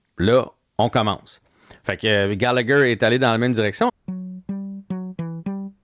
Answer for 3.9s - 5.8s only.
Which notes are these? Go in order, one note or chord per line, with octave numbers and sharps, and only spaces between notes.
F#3
G3
F#3
E3
G3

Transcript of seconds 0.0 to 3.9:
Là, on commence. Fait que euh, Gallagher est allé dans la même direction.